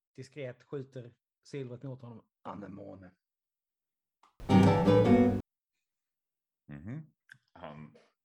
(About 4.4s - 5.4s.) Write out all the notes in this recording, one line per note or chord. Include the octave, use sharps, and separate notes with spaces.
G2 C3 D#3 E3 F#3
D3 E3 D5 A5
A2 E3 A3 D4 A#4 B4
G2 A#3 B3 F#4